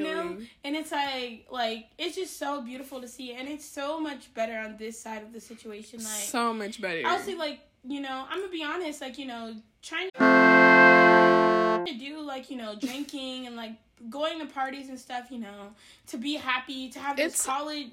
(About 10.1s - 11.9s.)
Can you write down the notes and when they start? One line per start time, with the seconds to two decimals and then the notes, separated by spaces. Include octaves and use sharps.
10.20 F3 A3 C4 C5